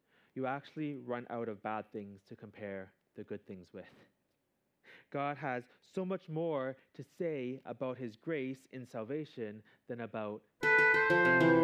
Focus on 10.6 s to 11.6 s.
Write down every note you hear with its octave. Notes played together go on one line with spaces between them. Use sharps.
A4 B4
A4
A4 C5
F3
C3
E3